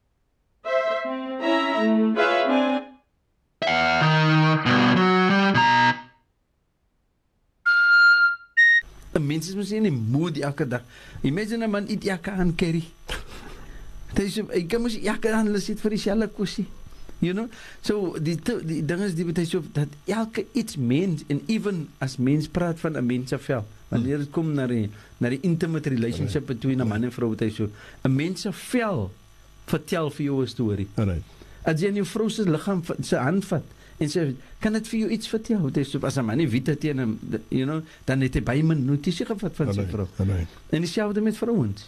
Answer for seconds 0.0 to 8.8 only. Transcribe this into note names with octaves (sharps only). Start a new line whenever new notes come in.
C5 E5
C4
C#4 E4 E5 A#5
A3
F4 G#4 B4 C#5 E5 F5
C4 D4 G#5
E5 F#5
D#3
G2 B2
F#3
G3
B2 A#5
F6
A#6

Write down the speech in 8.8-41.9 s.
'n mens is mos nie in die mood elke dag imagine 'n man eet elke aan curry Dit is ek kan mos elke aan hulle sit vir dieselfde kosie You know, so die die ding is die betuig so dat elke iets mens en even as mens praat van 'n mens se vel, wanneer dit kom na die na die intimate relationship between 'n man en vrou, betuig so 'n mens se vel vertel vir jou 'n storie. Alright. As jy in jou vrou se liggaam se hand vat en sê kan dit vir jou iets vertel? Dit is so as 'n man nie weet dit teen hom, you know, dan het hy baie min notisie gevat van sy vrou. En dieselfde met vrouens.